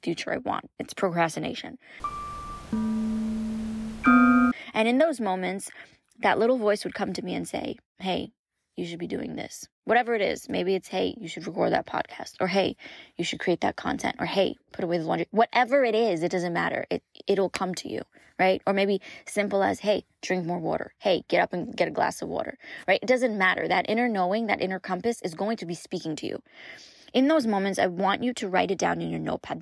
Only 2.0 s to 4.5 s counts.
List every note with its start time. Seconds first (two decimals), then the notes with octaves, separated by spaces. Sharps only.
2.04 D6
2.73 A3
4.04 B3 C4 D#6 F6 G6 D7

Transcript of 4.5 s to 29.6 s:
And in those moments, that little voice would come to me and say, Hey, you should be doing this. Whatever it is. Maybe it's, Hey, you should record that podcast or Hey, you should create that content or Hey, put away the laundry. Whatever it is, it doesn't matter. It, it'll come to you, right? Or maybe simple as, Hey, drink more water. Hey, get up and get a glass of water, right? It doesn't matter. That inner knowing, that inner compass is going to be speaking to you in those moments, I want you to write it down in your notepad.